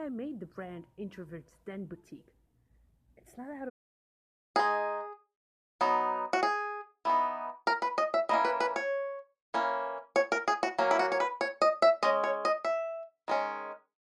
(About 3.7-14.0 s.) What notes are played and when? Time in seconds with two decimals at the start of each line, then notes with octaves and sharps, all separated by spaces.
4.56 G#3 D#4 G#4
5.81 F#3 B3 D#4
6.33 F#4
6.43 G#4
7.05 E3 B3 D#4
7.67 A#4
7.82 B4
7.98 D#5
8.14 E5
8.29 E3 A#3 C#4 D#5
8.45 B4
8.60 B4
8.76 C#5
9.54 E3 A#3 C#4
10.16 C#5
10.32 A#4
10.48 G#4
10.63 F#4
10.78 F#3 A#3 C#4
10.91 E4
10.99 F#4
11.12 C#5
11.20 B4
11.41 C#5
11.62 D#5
11.82 E5
12.03 G#3 C#4 D#5
12.24 C#5
12.45 D#5
12.65 E5
13.28 D#3 G#3 C#4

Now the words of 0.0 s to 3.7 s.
I made the brand Introverts Den Boutique. It's not out